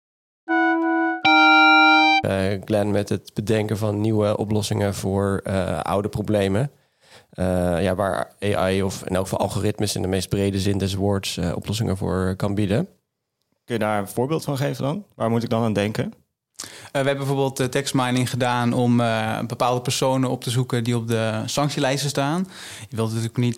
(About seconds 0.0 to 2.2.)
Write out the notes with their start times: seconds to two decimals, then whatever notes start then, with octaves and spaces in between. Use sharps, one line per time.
0.49 E4 F#5
0.84 F#5
1.25 D#4 G5 F6